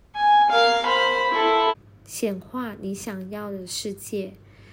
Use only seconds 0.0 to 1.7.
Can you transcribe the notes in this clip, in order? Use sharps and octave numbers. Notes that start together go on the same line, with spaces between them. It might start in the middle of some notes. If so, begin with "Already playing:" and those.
G#5
A#4 F5
C5 B5
E4 A4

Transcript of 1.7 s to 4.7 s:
显化你想要的世界。